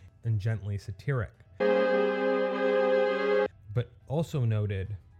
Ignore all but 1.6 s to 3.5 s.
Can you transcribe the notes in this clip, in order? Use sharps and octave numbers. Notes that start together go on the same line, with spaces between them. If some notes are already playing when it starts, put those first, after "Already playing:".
Already playing: G3 A#3 C#4 G#4 C5
G3 C4
G#4 C5
G3 C#4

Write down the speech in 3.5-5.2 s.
but also noted